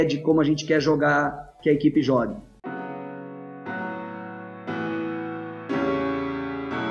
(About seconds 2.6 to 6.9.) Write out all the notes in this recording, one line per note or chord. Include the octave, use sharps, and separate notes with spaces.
C#3 F#3 B3 F#4
A2 F#3 B3 F#4
A2 E3 B3 F#4
E2 C#3 G3 C#4
B2 F#3 A3 E4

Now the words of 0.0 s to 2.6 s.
de como a gente quer jogar, que a equipe jogue.